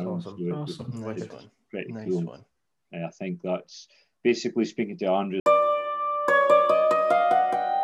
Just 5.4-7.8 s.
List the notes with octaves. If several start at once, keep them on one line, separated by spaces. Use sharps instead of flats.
D5
C#5
D5
D#5
D#5
F5
F#5
G5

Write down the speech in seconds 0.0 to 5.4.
awesome. So it Awesome. was Nice one. pretty Nice cool. one. Uh, I think that's basically speaking to Andrew.